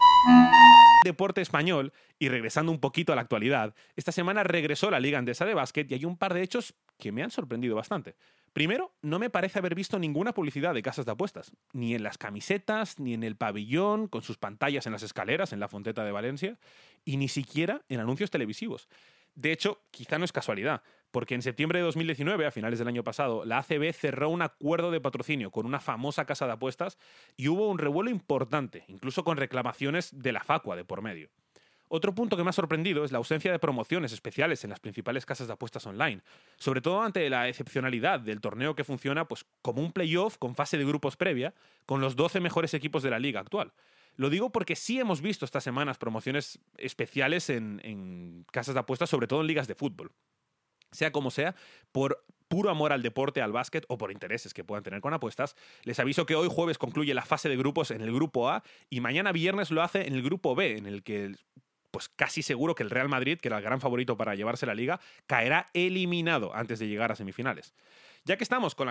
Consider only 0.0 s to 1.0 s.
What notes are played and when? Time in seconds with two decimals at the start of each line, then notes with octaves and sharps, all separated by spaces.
0.01 B5
0.26 B3
0.53 A#5